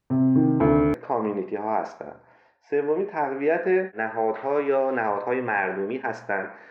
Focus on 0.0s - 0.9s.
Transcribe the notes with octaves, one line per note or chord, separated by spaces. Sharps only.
C3
D#3
D2